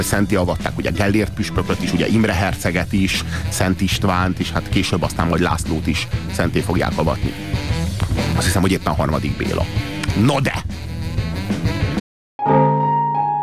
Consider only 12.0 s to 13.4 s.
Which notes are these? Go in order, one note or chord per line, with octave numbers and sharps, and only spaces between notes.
G#5
D3 G#3 C4 G4 C5 A#5
A#5
G#5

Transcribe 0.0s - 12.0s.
szenti avatták ugye Gellért püspököt is, ugye Imre herceget is, Szent Istvánt is, hát később aztán majd Lászlót is szenté fogják avatni. Azt hiszem, hogy éppen harmadik Béla. No de!